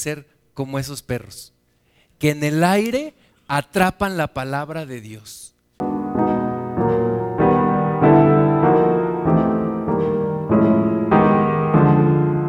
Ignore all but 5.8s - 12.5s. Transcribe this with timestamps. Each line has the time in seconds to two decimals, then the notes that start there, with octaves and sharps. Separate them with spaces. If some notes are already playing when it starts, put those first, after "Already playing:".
Already playing: D#3 G#3 B3 D4 F#4
6.15 B2 G#3 B3 D#4
6.77 A#2 F#3 A#3
7.38 D#3 G3 B3
8.01 D3 G3 B3 E4 A4
8.62 F3 A#3 D#4 F#4
9.25 E3 A3 C4 D#4 G4
9.87 D#3 G3 A#3
10.49 A2 F3 G#3 C#4 E4
11.11 D#3 G#3 B3 D#4 G4
11.74 D3 F3 G#3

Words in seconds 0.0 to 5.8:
ser como esos perros, que en el aire atrapan la palabra de Dios.